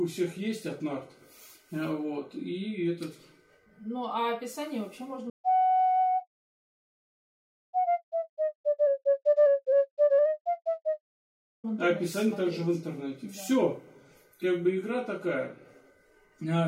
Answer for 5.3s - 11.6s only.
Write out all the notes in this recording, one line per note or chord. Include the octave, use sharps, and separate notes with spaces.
F#5
F#5
F5
E5
D#5
D5
D5
C#5
C#5
D5
D5
C#5
C5
C#5
D5
C#5
D5
D#5
F5
E5
D#5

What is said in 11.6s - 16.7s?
в А интернете описание также в смотреть. интернете. Да. Все. Как бы игра такая. А